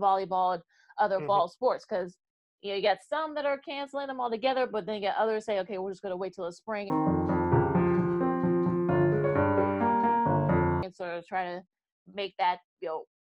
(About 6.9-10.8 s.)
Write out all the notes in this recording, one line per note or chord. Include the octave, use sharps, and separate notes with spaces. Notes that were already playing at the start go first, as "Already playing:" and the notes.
Already playing: D#3 C4
F2
F2
C#2 G4
F3
F3
C4
F3
F3
G1 F4
G#3
C#5
G2
G3
A#3
A#3
G1
F2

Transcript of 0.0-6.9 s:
volleyball, and other mm-hmm. fall sports. Because you know, you got some that are canceling them all together, but then you got others say, okay, we're just going to wait till the spring